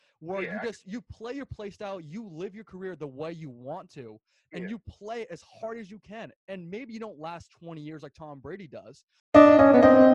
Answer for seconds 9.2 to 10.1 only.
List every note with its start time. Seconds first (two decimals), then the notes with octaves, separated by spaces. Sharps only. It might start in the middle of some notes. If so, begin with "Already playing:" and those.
9.34 D4 D#5
9.59 C#4 D#5
9.74 B3
9.83 C4 D#5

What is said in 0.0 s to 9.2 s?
Where Yeah, you just you play your play style, you live your career the way you want to, and Yeah. you play as hard as you can. And maybe you don't last 20 years like Tom Brady does,